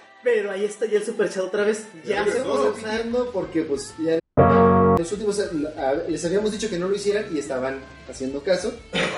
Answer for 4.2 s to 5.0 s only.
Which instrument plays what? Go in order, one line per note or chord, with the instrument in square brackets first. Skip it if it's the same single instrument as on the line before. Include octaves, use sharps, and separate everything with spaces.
[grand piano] F#2 C#3 F#3 A#3 C#4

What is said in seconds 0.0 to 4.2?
Pero ahí está ya el superchat otra vez, ya se repitiendo porque pues ya en